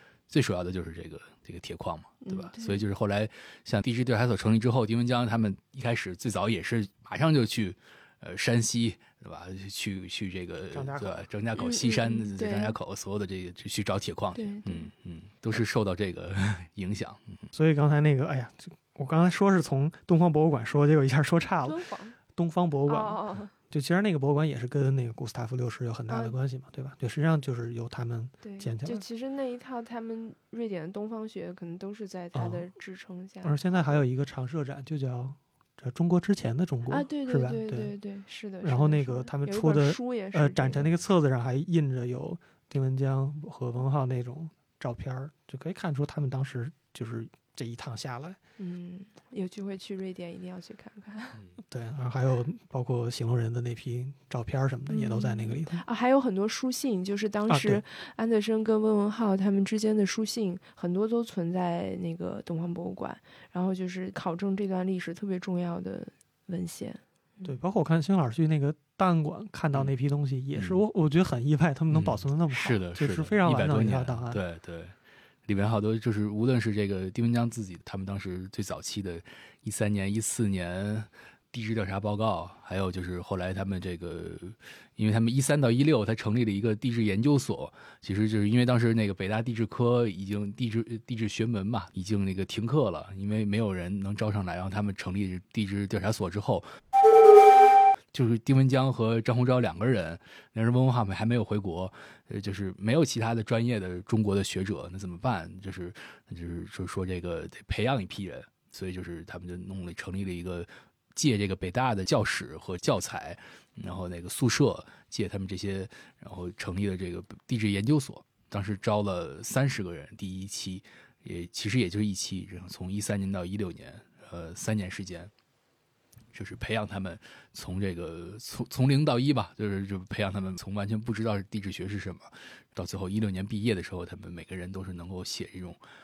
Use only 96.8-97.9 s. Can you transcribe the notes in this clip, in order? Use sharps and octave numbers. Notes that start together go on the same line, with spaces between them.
G5
A4
G5
G#4
G5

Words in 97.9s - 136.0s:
就是丁文江和张鸿钊两个人，那时候温文浩还没有回国，呃，就是没有其他的专业的中国的学者，那怎么办？就是就是说说这个得培养一批人，所以就是他们就弄了成立了一个。借这个北大的教室和教材，然后那个宿舍借他们这些，然后成立了这个地质研究所。当时招了三十个人，第一期也其实也就是一期，然后从一三年到一六年，呃，三年时间。就是培养他们从这个从从零到一吧，就是就培养他们从完全不知道地质学是什么，到最后一六年毕业的时候，他们每个人都是能够写这种